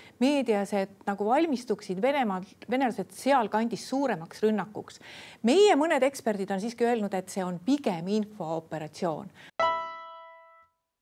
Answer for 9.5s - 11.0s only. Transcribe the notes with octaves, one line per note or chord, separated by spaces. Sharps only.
E5 B5